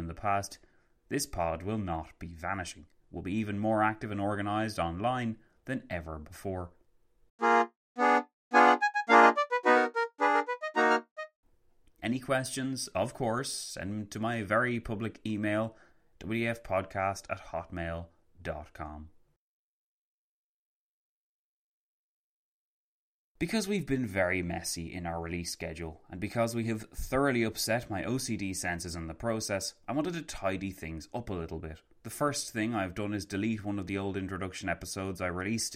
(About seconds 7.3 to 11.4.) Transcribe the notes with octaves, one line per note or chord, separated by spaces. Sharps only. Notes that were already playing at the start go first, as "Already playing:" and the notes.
A#3 F4 G#4
B3 D4 G#4
B3 D4 F4 G#4 G#5
F#5
G#5
G#5
A#3 D4 F4 G#4 F5
D#5
D5
B4
B3 D#4 F#4 B4
A#4
A#4
D4 G#4 B4
A#4
B4
D#5
A#3 D#4 F#4 A#5
F6
D#5